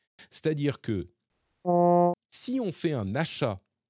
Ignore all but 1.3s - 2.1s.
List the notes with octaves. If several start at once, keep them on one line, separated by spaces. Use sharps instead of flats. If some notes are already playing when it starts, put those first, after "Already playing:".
F3